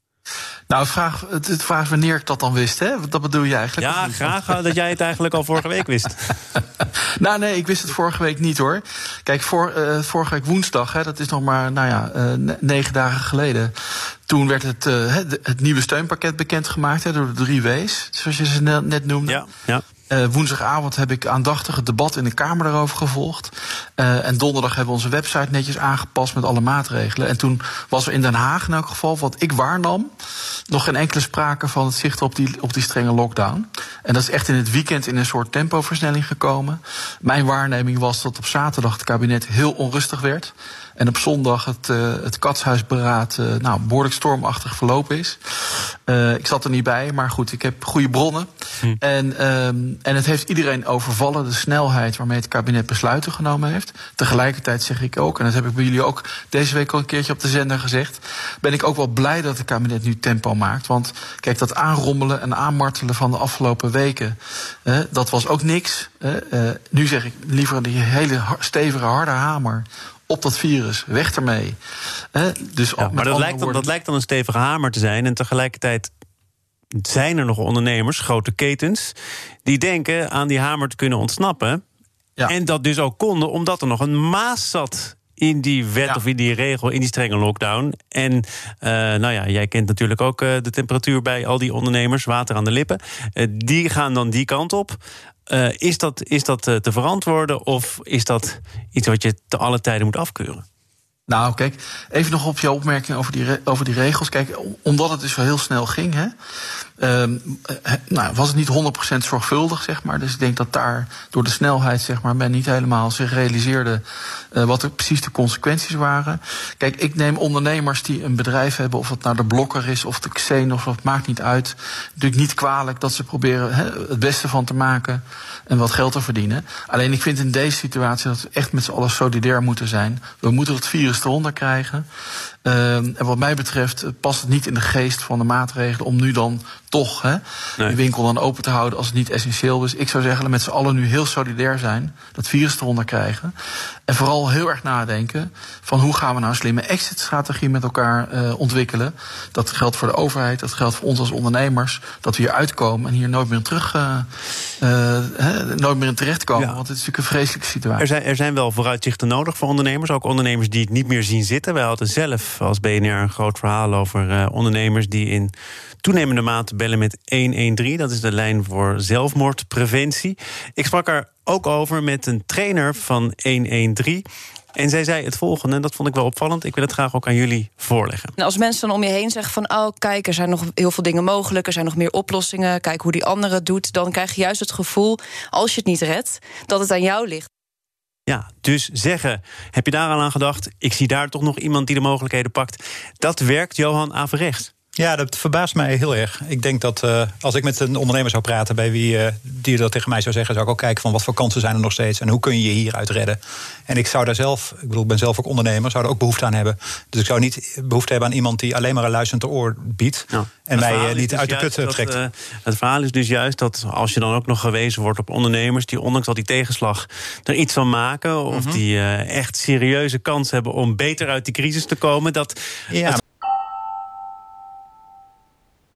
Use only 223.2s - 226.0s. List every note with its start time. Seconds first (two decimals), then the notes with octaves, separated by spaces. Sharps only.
223.42 G5 A5 E6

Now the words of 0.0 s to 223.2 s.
Nou, vraag, het, vraag is wanneer ik dat dan wist, hè? Dat bedoel je eigenlijk? Ja, graag dat jij het eigenlijk al vorige week wist. nou, nee, ik wist het vorige week niet hoor. Kijk, voor, uh, vorige week woensdag, hè, dat is nog maar nou ja, uh, negen dagen geleden. Toen werd het, uh, het nieuwe steunpakket bekendgemaakt hè, door de drie W's, zoals je ze net noemde. Ja, ja. Uh, woensdagavond heb ik aandachtig het debat in de Kamer daarover gevolgd. Uh, en donderdag hebben we onze website netjes aangepast met alle maatregelen. En toen was er in Den Haag in elk geval, wat ik waarnam, nog geen enkele sprake van het zicht op die, op die strenge lockdown. En dat is echt in het weekend in een soort tempoversnelling gekomen. Mijn waarneming was dat op zaterdag het kabinet heel onrustig werd. En op zondag het, uh, het katshuisberaad uh, nou, behoorlijk stormachtig verlopen is. Uh, ik zat er niet bij, maar goed, ik heb goede bronnen. Hm. En, um, en het heeft iedereen overvallen, de snelheid waarmee het kabinet besluiten genomen heeft. Tegelijkertijd zeg ik ook, en dat heb ik bij jullie ook deze week al een keertje op de zender gezegd, ben ik ook wel blij dat het kabinet nu tempo maakt. Want kijk, dat aanrommelen en aanmartelen van de afgelopen weken, dat was ook niks. nu zeg ik liever die hele stevige harde hamer op dat virus. Weg ermee. dus ja, maar dat lijkt, dan, dat lijkt dan een stevige hamer te zijn. En tegelijkertijd zijn er nog ondernemers, grote ketens, die denken aan die hamer te kunnen ontsnappen. Ja. En dat dus ook konden, omdat er nog een maas zat in die wet ja. of in die regel, in die strenge lockdown. En uh, nou ja, jij kent natuurlijk ook uh, de temperatuur bij al die ondernemers, water aan de lippen. Uh, die gaan dan die kant op. Uh, is dat, is dat te verantwoorden of is dat iets wat je te alle tijden moet afkeuren? Nou, kijk, even nog op je opmerking over die, over die regels. Kijk, omdat het dus zo heel snel ging, hè, uh, nou, was het niet 100% zorgvuldig, zeg maar. Dus ik denk dat daar door de snelheid, zeg maar, men niet helemaal zich realiseerde uh, wat er precies de consequenties waren. Kijk, ik neem ondernemers die een bedrijf hebben, of het nou de blokker is of de Xen, of het maakt niet uit. Natuurlijk niet kwalijk dat ze proberen het beste van te maken en wat geld te verdienen. Alleen ik vind in deze situatie dat we echt met z'n allen solidair moeten zijn. We moeten het virus eronder krijgen. Uh, en wat mij betreft past het niet in de geest van de maatregelen om nu dan toch hè, nee. die winkel dan open te houden als het niet essentieel is. Ik zou zeggen, met z'n allen nu heel solidair zijn, dat virus eronder krijgen. En vooral heel erg nadenken van hoe gaan we nou een slimme exit-strategie met elkaar uh, ontwikkelen. Dat geldt voor de overheid, dat geldt voor ons als ondernemers. Dat we hier uitkomen en hier nooit meer terug, uh, uh, nooit meer in terechtkomen. Ja. Want het is natuurlijk een vreselijke situatie. Er zijn, er zijn wel vooruitzichten nodig voor ondernemers. Ook ondernemers die het niet meer zien zitten. Wij hadden zelf als BNR een groot verhaal over ondernemers die in toenemende mate bellen met 113. Dat is de lijn voor zelfmoordpreventie. Ik sprak er ook over met een trainer van 113. En zij zei het volgende, en dat vond ik wel opvallend. Ik wil het graag ook aan jullie voorleggen. Als mensen dan om je heen zeggen van... oh, kijk, er zijn nog heel veel dingen mogelijk... er zijn nog meer oplossingen, kijk hoe die andere het doet... dan krijg je juist het gevoel, als je het niet redt... dat het aan jou ligt. Ja, dus zeggen, heb je daar al aan gedacht... ik zie daar toch nog iemand die de mogelijkheden pakt. Dat werkt Johan averechts. Ja, dat verbaast mij heel erg. Ik denk dat uh, als ik met een ondernemer zou praten bij wie uh, die dat tegen mij zou zeggen, zou ik ook kijken van wat voor kansen zijn er nog steeds en hoe kun je je hieruit redden. En ik zou daar zelf, ik bedoel, ik ben zelf ook ondernemer, zou er ook behoefte aan hebben. Dus ik zou niet behoefte hebben aan iemand die alleen maar een luisterend oor biedt ja. en mij uh, niet dus uit de put trekt. Dat, het verhaal is dus juist dat als je dan ook nog gewezen wordt op ondernemers die ondanks al die tegenslag er iets van maken of mm -hmm. die echt serieuze kans hebben om beter uit die crisis te komen, dat ja, het